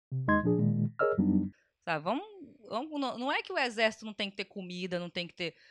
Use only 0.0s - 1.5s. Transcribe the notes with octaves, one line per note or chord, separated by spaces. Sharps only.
C3
D#2 G#3 D#4 D#5 C6 G#6
A#2 F3 D4 G#4
A#2 D#3 G#3
G#4 A#4 C#5 D#5 E6 F6
F#2 F#3 G3 B3 D4 D#4